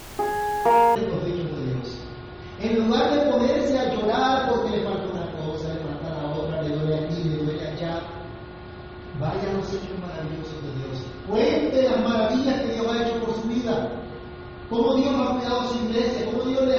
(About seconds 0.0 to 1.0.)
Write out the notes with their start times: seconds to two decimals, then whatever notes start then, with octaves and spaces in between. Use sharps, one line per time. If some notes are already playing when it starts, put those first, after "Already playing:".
0.19 G#4
0.65 A#3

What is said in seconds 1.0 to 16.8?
en los dichos de Dios. En lugar de ponerse a llorar porque le falta una cosa, le falta la otra, le duele aquí, le duele allá, vaya a los hechos maravillosos de Dios. Cuente las maravillas que Dios ha hecho por su vida. Cómo Dios ha cuidado su iglesia, cómo Dios le